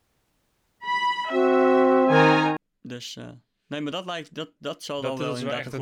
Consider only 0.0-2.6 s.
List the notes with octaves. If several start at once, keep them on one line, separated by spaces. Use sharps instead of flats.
B5
C4 F#4 E5
D#3 A#4 G#5 A#5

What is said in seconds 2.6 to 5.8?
Dus, nee, maar dat lijkt, dat, dat zal Dat, dan wel dat is wel inderdaad echt